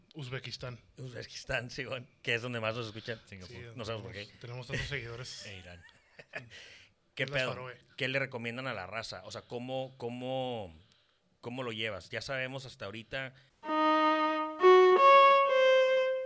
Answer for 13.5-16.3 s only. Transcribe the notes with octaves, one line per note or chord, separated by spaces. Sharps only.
D#4
F#4
C#5
C5